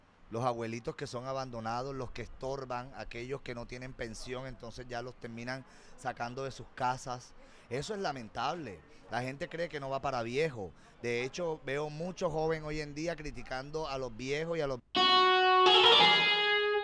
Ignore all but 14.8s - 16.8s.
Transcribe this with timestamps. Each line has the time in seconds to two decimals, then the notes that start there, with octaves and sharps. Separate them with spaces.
14.96 F#4
15.66 G#4
15.74 A4
15.84 A#4
15.92 D5
16.00 G#4